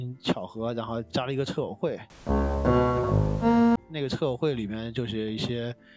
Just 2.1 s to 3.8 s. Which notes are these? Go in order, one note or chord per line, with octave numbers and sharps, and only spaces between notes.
C#2
B2
G#1
A#3